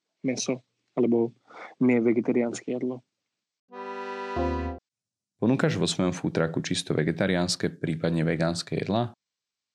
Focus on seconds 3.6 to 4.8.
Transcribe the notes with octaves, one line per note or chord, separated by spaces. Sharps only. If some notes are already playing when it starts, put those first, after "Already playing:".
G3 B3
D#2 C4 F4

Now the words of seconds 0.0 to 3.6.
meso alebo nie vegetariánske jedlo.